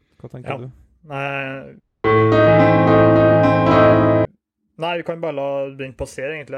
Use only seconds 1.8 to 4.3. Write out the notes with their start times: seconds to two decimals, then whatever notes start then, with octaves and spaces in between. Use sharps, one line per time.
2.04 A2
2.32 D#4
2.46 E3
2.59 C4
2.87 A2 D#4
3.16 D#4
3.29 E3
3.43 C4
3.66 E4
3.71 A2 D#4
3.92 D#4